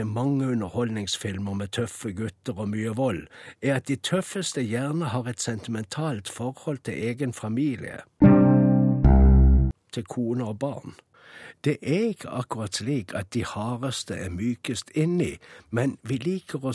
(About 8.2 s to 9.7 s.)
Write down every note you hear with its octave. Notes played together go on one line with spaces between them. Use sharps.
C3 G3 D4
C2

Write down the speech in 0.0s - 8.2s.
mange underholdningsfilmer med tøffe gutter og mye vold, er at de tøffeste gjerne har et sentimentalt forhold til egen familie,